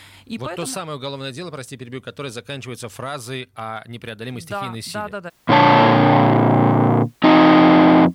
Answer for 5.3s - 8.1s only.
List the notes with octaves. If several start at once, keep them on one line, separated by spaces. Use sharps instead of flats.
A#2 D3 C#5 A5
F2 C4 D#4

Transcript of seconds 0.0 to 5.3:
И вот поэтому... то самое уголовное дело, прости, перебью, которое заканчивается фразой о непреодолимой стихийной да, силе. Да, да, да.